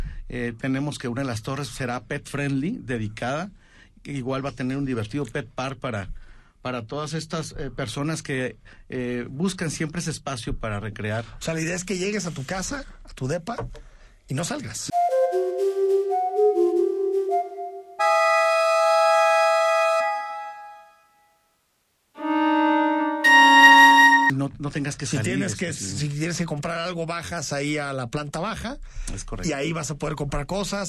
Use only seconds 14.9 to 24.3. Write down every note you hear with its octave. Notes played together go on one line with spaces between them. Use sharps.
F5
C5
F#4
G4
G4
F#5
G#4
F4
G4
G4
F5
E5 G#5 D#6
D4 D#4
C#4 A#5 A#6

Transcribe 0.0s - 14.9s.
Eh, tenemos que una de las torres será pet friendly, dedicada. Igual va a tener un divertido pet park para para todas estas eh, personas que eh, buscan siempre ese espacio para recrear. O sea, la idea es que llegues a tu casa, a tu depa, y no salgas.